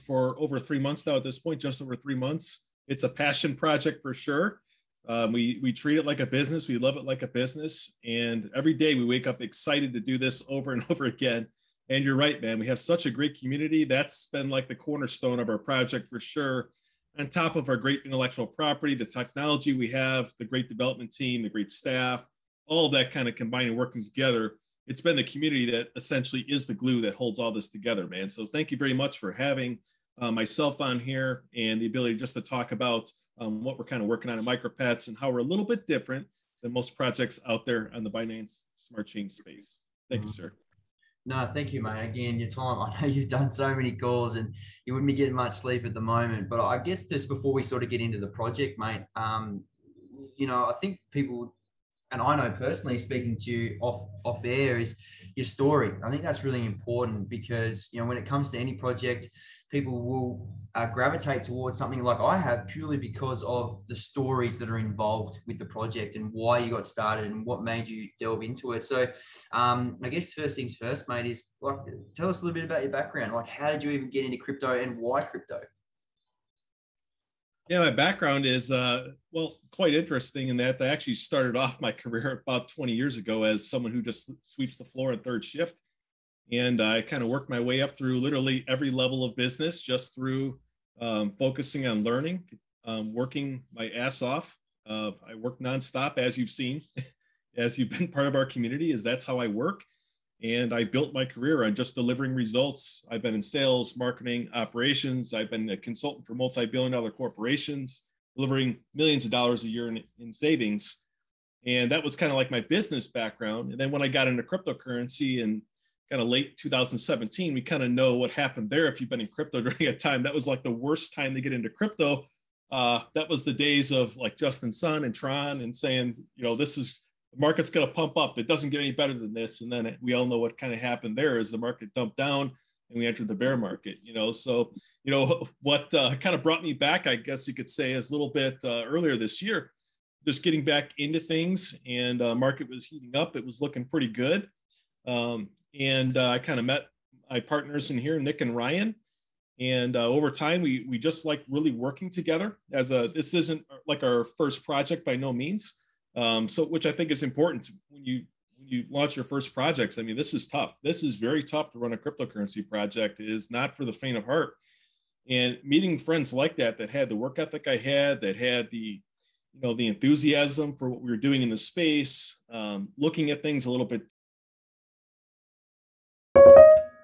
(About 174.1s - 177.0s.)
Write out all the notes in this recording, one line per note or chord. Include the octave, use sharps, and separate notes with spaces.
C#5
C#5
D#5